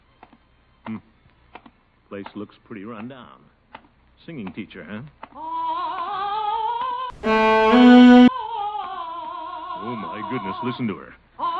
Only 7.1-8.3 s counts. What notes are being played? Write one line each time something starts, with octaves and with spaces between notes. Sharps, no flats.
A3
B3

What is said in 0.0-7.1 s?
Hmm. Place looks pretty run down. Singing teacher, huh? Oh,